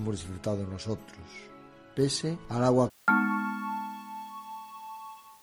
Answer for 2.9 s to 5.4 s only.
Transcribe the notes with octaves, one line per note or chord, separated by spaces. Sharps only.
G#3 B3 D#4 A5 C#6 F6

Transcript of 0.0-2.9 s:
hemos disfrutado nosotros, pese al agua